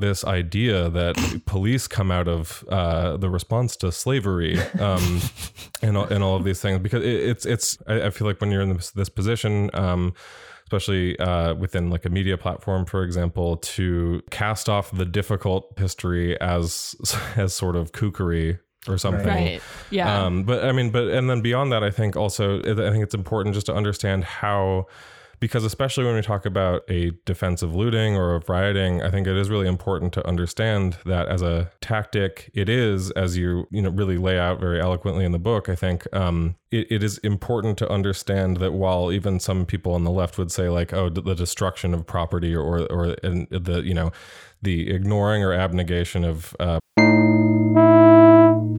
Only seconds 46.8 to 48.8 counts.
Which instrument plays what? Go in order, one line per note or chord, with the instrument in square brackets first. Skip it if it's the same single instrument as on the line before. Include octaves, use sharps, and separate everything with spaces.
[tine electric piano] A2 D#4 C7
[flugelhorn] E4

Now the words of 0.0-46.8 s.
this idea that police come out of uh, the response to slavery um, and, all, and all of these things. Because it, it's it's I, I feel like when you're in this, this position um, especially uh, within like a media platform, for example, to cast off the difficult history as as sort of kookery or something. Right. Yeah. Um, but I mean, but and then beyond that, I think also I think it's important just to understand how. Because especially when we talk about a defensive looting or of rioting, I think it is really important to understand that as a tactic, it is as you you know really lay out very eloquently in the book. I think um, it, it is important to understand that while even some people on the left would say like oh the destruction of property or or and the you know the ignoring or abnegation of uh,